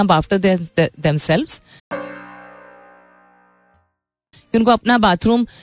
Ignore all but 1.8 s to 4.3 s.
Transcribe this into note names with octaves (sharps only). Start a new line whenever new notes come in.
B1 D4 C5 C#5